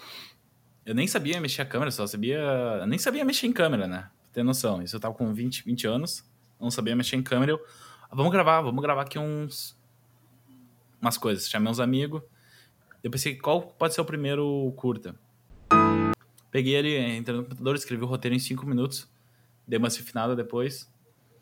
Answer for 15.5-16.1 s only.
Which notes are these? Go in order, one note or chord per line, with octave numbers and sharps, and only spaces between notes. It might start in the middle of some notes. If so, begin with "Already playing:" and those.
G2 E3 A3 D#6